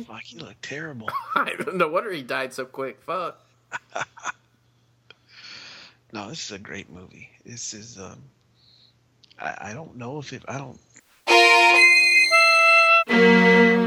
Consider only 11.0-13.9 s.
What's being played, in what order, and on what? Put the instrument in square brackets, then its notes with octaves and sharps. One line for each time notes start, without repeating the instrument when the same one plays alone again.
[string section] F4 A#4 [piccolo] D#7
[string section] C7
[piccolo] E5
[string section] F#3 A#3 [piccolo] B6